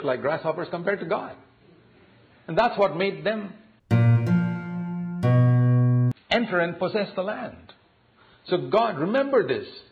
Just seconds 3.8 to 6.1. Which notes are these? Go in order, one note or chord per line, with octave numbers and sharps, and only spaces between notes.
A#2
F3
B2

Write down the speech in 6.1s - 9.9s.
enter and possess the land. So God, remember this,